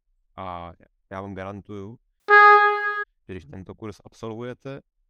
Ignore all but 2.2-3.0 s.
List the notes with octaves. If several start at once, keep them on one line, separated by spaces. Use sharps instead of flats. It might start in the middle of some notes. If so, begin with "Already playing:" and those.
G#4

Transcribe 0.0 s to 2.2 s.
A já vám garantuju,